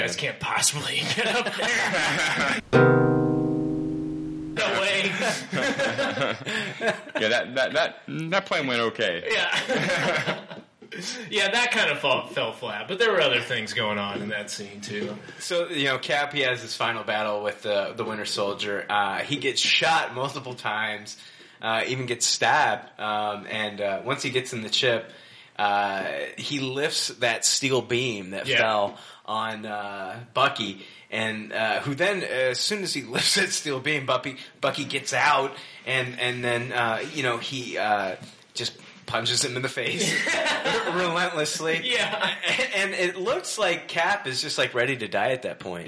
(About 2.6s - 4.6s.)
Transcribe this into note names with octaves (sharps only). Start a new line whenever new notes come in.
C3 D#3 B3